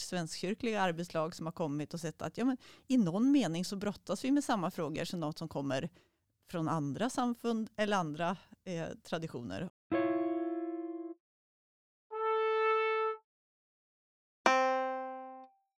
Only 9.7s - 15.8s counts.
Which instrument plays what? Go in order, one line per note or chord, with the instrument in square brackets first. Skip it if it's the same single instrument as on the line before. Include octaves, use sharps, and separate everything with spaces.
[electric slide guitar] E4 F4 C5 C#5
[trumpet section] A4
[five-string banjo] C4